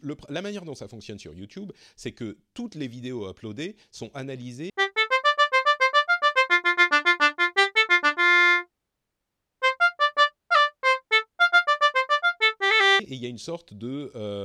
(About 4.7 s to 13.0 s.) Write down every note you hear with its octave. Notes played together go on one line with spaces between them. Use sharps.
G4
A4
C5
D5
D5
C5
D5
C5
D5
F5
D5
C5
F4
F4
F4
D4
F4
D4
F4
G4
A4
F4
D4
F4
C5
F5
D5
D5
F5
D5
C5
A4
F5
F5
D5
D5
C5
D5
F5
A4
G4
A4
G4